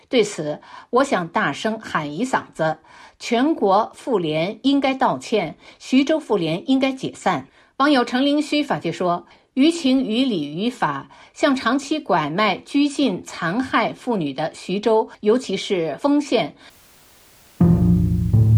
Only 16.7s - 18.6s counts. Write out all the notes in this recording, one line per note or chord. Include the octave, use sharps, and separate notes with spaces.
E1 A1 F3 D4
D2 A2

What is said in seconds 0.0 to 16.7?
对此，我想大声喊一嗓子：全国妇联应该道歉，徐州妇联应该解散。网友程灵虚法界说。于情于理于法，向长期拐卖、拘禁、残害妇女的徐州，尤其是丰县，